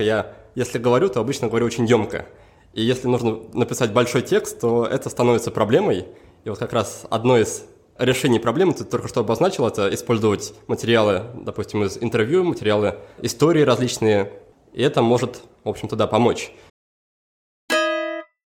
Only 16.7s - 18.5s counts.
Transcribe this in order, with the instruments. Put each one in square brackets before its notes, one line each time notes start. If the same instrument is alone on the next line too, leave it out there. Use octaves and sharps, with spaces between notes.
[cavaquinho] E4 D#5